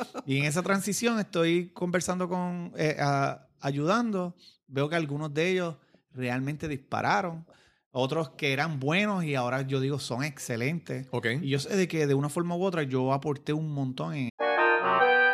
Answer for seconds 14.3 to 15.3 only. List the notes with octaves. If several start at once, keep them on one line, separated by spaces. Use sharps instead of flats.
A#3 D4 F#4 G#5
D#4 F4 A#4 D#5 G5 A5
F#2 C3 F#3
B3 G5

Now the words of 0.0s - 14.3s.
Y en esa transición estoy conversando con, eh, a- ayudando. Veo que algunos de ellos realmente dispararon. Otros que eran buenos y ahora yo digo son excelentes. Ok. Y yo sé de que de una forma u otra yo aporté un montón en